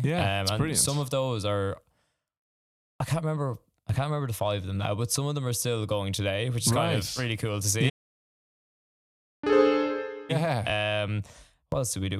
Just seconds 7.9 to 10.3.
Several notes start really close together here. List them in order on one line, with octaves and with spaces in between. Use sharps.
D4 G#4 A4 C5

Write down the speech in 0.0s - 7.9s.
Yeah, um, and brilliant. some of those are I can't remember. I can't remember the five of them now, but some of them are still going today, which is kind of really cool to see.